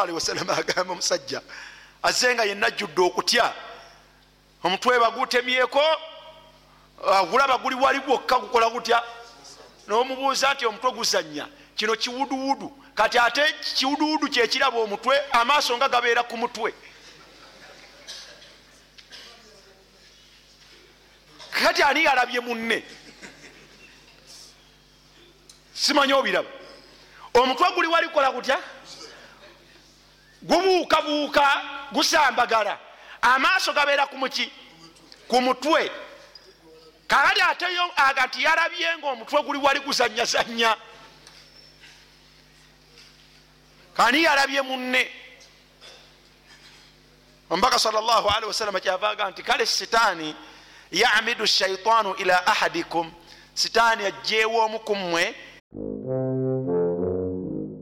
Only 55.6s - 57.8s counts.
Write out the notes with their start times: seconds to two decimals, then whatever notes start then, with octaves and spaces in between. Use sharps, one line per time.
55.73 G#1
56.05 C3
56.65 F2
56.97 F#2
57.41 G#1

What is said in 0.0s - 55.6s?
alihi wasalama agamba omusajja azze nga yenna ajjudde okutya. Omutwe bagutemyeko gulaba guli wali gwokka gukola gutya? Nomubuuza nti omutwe guzanya kino kiwuduwudu. Kati ate kiwuduwudu kyekiraba omutwe amaaso nga gabeera ku mutwe. Kati ani yalabye munne? Simanyi obiraba omutwe guli wali kukola kutya gubuukabuuka gusambagala. Amaaso gabeera kumuki ku mutwe kaali ateyo aga nti yalabye nga omutwe guli wali guzanyazanya kani yalabye munne. Omubaka sal llah alihi wasalama kyavaga nti kale sitaani yamidu shaitaanu ila ahadikum? Sitaani ajjeewo omu ku mmwe